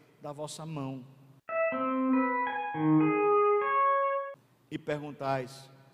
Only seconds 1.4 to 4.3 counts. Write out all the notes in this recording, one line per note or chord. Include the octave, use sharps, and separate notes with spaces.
E5
C4
B4
G#5
D#3
G#4
C#5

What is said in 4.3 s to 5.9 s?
E perguntais: